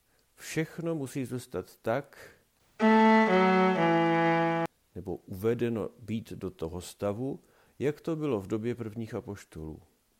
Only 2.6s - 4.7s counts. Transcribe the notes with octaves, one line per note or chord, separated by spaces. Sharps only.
A3
F#3
E3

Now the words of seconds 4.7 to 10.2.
nebo uvedeno být do toho stavu, jak to bylo v době prvních apoštolů.